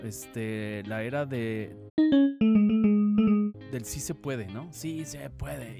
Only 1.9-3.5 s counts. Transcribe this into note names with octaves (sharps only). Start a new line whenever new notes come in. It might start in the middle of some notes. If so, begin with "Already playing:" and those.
D#4
C#4
A3
G#3
A3
G#3
A3
G#3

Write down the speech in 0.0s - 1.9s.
Este, la era de,